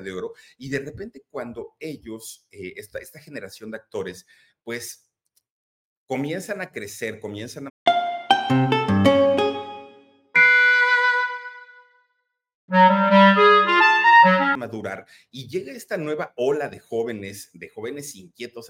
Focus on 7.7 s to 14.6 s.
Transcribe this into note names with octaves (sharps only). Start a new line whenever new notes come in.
F5
G5
C3
A4
G2
C#4
G#4
B4 F#6 C7 D7
F#3
G3
G3
G#4
F4
A5
A#5
F#3
C#4